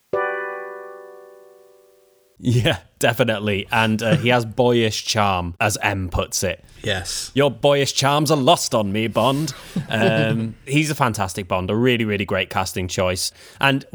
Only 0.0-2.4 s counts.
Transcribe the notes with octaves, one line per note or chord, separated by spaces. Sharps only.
F#4 G4 B4 D5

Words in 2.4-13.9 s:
Yeah, definitely. And uh, he has boyish charm, as M puts it. Yes. Your boyish charms are lost on me, Bond. Um, he's a fantastic Bond, a really, really great casting choice. And